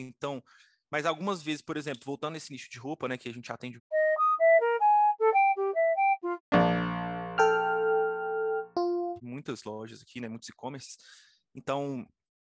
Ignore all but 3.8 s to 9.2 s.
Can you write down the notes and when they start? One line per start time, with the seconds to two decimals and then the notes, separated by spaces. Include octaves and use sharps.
3.91 D#5
4.17 D#6
4.39 E5
4.60 A#4
4.80 G#5
5.19 A4
5.33 G5
5.56 G4
5.74 E5
5.96 G5
6.22 F4
6.52 A#1 D4
7.38 A4 G5 F6
8.77 F4